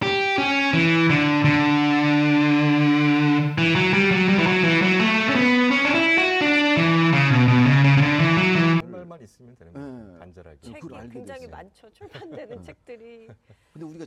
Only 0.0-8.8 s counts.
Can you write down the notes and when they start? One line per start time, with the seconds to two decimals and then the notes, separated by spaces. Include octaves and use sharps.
0.03 G4
0.38 C#4
0.73 E3
1.10 D3
1.45 D3
3.58 E3
3.75 F#3
3.93 G3
4.11 F#3
4.28 G3
4.39 E3
4.47 F#3
4.64 E3
4.82 F#3
5.00 A3
5.29 C#4
5.35 B3
5.71 C#4
5.85 D4
5.95 E4
6.18 F#4
6.42 D4
6.77 E3
7.13 C#3
7.31 B2
7.48 B2
7.66 C#3
7.84 C#3
7.97 C#3
8.01 D3
8.19 E3
8.37 F#3
8.55 E3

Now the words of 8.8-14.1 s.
할 말만 있으면 되는 거예요. 네. 간절하게. 책- 책이 굉장히 됐어요. 많죠. 출판되는 책들이. 근데 우리가